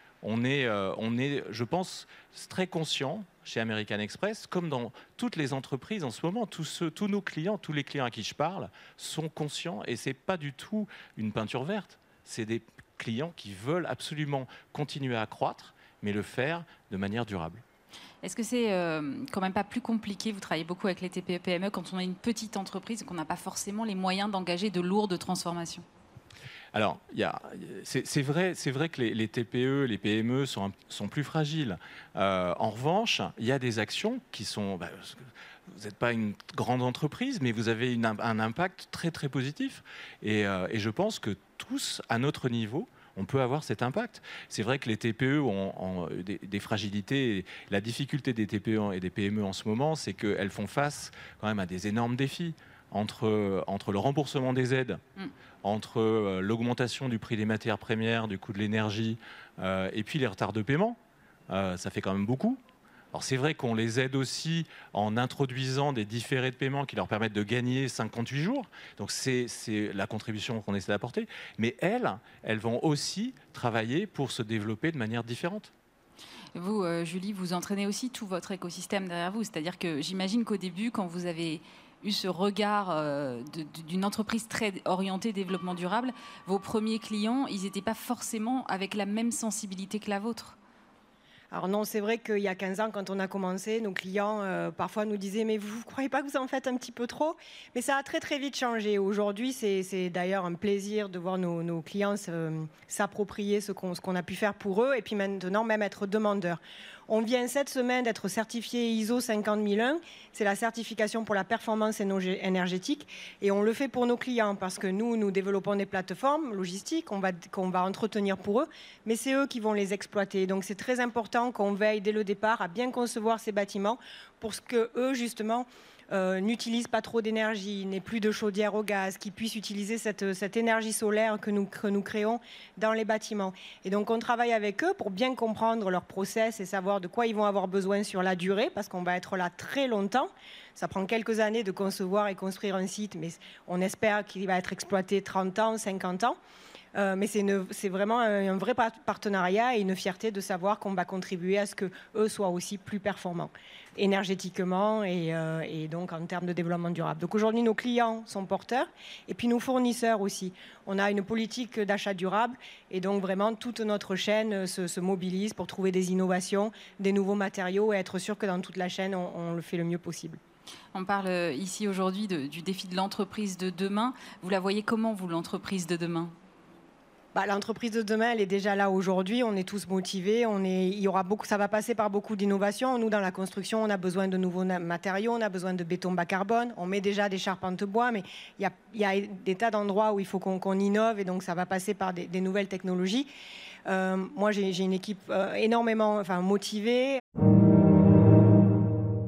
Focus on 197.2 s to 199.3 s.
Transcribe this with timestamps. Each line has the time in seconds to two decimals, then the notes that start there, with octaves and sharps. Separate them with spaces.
197.36 F#2 A2 D#3 E3 G3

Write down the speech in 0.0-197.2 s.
on est, euh, on est, je pense, très conscient chez American Express, comme dans toutes les entreprises en ce moment, tous, tous nos clients, tous les clients à qui je parle, sont conscients et c'est pas du tout une peinture verte. C'est des clients qui veulent absolument continuer à croître mais le faire de manière durable. Est-ce que c'est euh, quand même pas plus compliqué Vous travaillez beaucoup avec les TPE-PME quand on a une petite entreprise et qu'on n'a pas forcément les moyens d'engager de lourdes transformations? Alors, c'est vrai, vrai que les, TPE, les PME sont, sont plus fragiles. Euh, en revanche, il y a des actions qui sont. Bah, vous n'êtes pas une grande entreprise, mais vous avez un impact très très positif. Et, euh, et je pense que tous, à notre niveau, on peut avoir cet impact. C'est vrai que les TPE ont, des, fragilités. La difficulté des TPE et des PME en ce moment, c'est qu'elles font face quand même à des énormes défis. Entre, entre le remboursement des aides, mm. entre euh, l'augmentation du prix des matières premières, du coût de l'énergie, euh, et puis les retards de paiement, euh, ça fait quand même beaucoup. Alors c'est vrai qu'on les aide aussi en introduisant des différés de paiement qui leur permettent de gagner 58 jours. Donc c'est la contribution qu'on essaie d'apporter. Mais elles, elles vont aussi travailler pour se développer de manière différente. Vous, euh, Julie, vous entraînez aussi tout votre écosystème derrière vous. C'est-à-dire que j'imagine qu'au début, quand vous avez eu ce regard euh, d'une entreprise très orientée développement durable, vos premiers clients, ils n'étaient pas forcément avec la même sensibilité que la vôtre. Alors non, c'est vrai qu'il y a 15 ans, quand on a commencé, nos clients euh, parfois nous disaient mais vous ne croyez pas que vous en faites un petit peu trop? Mais ça a très très vite changé. Aujourd'hui, c'est d'ailleurs un plaisir de voir nos, clients s'approprier ce qu'on a pu faire pour eux et puis maintenant même être demandeurs. On vient cette semaine d'être certifié ISO 50001. C'est la certification pour la performance énergétique. Et on le fait pour nos clients parce que nous, nous développons des plateformes logistiques qu'on va, qu'on va entretenir pour eux, mais c'est eux qui vont les exploiter. Donc c'est très important qu'on veille dès le départ à bien concevoir ces bâtiments pour que eux, justement, euh, n'utilisent pas trop d'énergie, n'aient plus de chaudière au gaz, qu'ils puissent utiliser cette, énergie solaire que nous, que nous créons dans les bâtiments. Et donc on travaille avec eux pour bien comprendre leur process et savoir de quoi ils vont avoir besoin sur la durée, parce qu'on va être là très longtemps. Ça prend quelques années de concevoir et construire un site, mais on espère qu'il va être exploité 30 ans, 50 ans. Euh, mais c'est vraiment un, vrai partenariat et une fierté de savoir qu'on va contribuer à ce que eux soient aussi plus performants énergétiquement et, euh, et donc en termes de développement durable. Donc aujourd'hui, nos clients sont porteurs et puis nos fournisseurs aussi. On a une politique d'achat durable et donc vraiment toute notre chaîne se, se, mobilise pour trouver des innovations, des nouveaux matériaux et être sûr que dans toute la chaîne, on, on le fait le mieux possible. On parle ici aujourd'hui du défi de l'entreprise de demain. Vous la voyez comment, vous, l'entreprise de demain? Bah, l'entreprise de demain, elle est déjà là aujourd'hui. On est tous motivés. On est, il y aura beaucoup, ça va passer par beaucoup d'innovations. Nous, dans la construction, on a besoin de nouveaux matériaux, on a besoin de béton bas carbone. On met déjà des charpentes bois, mais il y a, il y a des tas d'endroits où il faut qu'on innove et donc ça va passer par des, nouvelles technologies. Euh, moi, j'ai une équipe euh, énormément enfin, motivée.